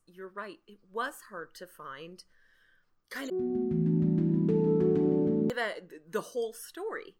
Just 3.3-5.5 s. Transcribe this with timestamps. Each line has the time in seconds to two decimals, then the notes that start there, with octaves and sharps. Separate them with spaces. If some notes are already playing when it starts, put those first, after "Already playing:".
Already playing: F#4
3.39 B3
3.55 A3
3.71 E3
3.86 D4
4.02 G3
4.18 E4
4.34 C4
4.49 A4
4.64 D4
4.80 F#4
4.96 D4
5.12 C4
5.27 A3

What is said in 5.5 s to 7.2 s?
of a the whole story.